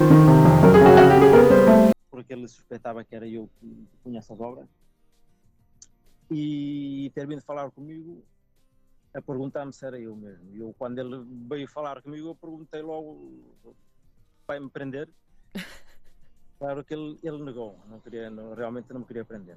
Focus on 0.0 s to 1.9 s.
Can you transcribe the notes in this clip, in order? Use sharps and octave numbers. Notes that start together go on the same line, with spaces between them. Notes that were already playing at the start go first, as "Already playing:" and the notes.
Already playing: D#3 F3 C5
D#3
C3
F2
F#2 A#4
G#4
C#3 F#4
C#3 F#4
G4
C#3
G#4
B3 A#4
G3 C5
A3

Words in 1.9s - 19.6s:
porque ele suspeitava que era eu que punha essas obras, e ter vindo falar comigo a perguntar-me se era eu mesmo. E eu, quando ele veio falar comigo, eu perguntei logo: vai me prender? claro que ele, ele negou, não queria, não, realmente não me queria prender.